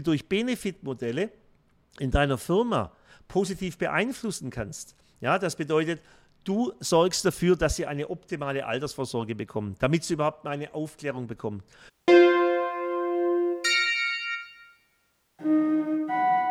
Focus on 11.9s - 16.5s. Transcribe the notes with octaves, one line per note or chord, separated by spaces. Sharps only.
F4 C5
F6 A#6 C#7 D7
D#4
F#5 B5